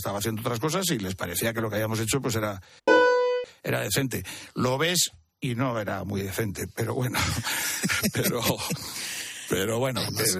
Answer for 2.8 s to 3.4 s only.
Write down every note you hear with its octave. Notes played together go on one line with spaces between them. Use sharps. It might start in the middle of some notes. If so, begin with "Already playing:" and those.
B4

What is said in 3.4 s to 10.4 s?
era decente. Lo ves y no era muy decente, pero bueno, pero, pero bueno,